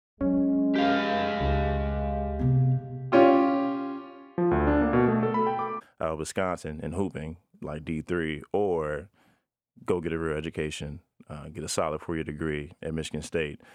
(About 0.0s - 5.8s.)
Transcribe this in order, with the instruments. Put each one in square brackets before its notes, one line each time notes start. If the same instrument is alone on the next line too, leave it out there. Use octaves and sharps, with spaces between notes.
[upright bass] F#3 [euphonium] G#3 [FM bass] C#4
[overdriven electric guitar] G4 F5
[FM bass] C#2
[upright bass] C3 B3
[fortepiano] C#4 F4 G4
[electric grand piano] F3
D2
D4
A#3
B2
A3
A4
B5
G5
D6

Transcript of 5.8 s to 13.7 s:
uh, Wisconsin and hooping like D three, or go get a real education, uh, get a solid four year degree at Michigan State.